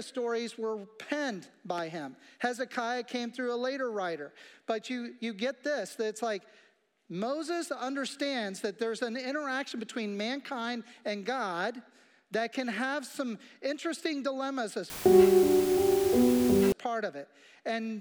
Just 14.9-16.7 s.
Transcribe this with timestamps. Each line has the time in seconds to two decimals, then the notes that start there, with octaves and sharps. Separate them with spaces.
15.06 G3 F#4
15.42 D4
15.77 G4
16.13 B3
16.49 G3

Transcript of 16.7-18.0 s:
part of it. And